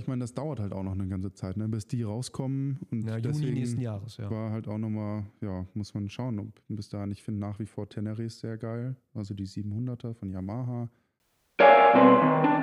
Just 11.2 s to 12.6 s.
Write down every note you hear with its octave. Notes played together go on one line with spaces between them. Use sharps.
A#4 C#5 D5 E5 F5 G#5
C2 B2 C4 B4
D#3
D4